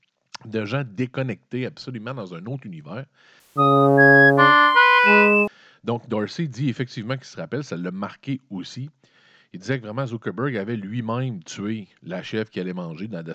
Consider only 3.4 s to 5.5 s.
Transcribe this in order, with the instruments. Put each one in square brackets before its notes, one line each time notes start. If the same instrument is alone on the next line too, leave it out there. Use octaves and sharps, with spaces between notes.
[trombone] C#3 [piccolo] D#6
[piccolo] G#6
[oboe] D4 [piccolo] C6
[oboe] B4
[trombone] G#3 [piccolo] E7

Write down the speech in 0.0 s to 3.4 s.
de gens déconnectés absolument dans un autre univers?